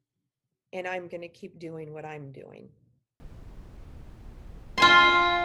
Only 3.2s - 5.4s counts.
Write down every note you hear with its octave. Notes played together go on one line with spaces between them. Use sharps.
F4 G#5 C6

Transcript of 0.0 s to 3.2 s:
And I'm going to keep doing what I'm doing.